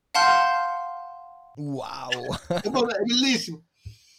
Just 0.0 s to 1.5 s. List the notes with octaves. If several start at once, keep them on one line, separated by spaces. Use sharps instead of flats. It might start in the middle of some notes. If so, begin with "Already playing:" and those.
F5 F#5 A5 C6 F6 G6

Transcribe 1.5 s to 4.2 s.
Wow. È bellissimo.